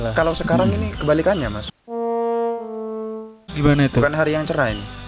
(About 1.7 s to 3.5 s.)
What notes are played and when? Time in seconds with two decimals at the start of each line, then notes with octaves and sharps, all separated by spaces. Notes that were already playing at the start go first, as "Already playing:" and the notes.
1.90 A#3
2.59 A3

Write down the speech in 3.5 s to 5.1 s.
gimana itu Bukan hari yang cerah ini.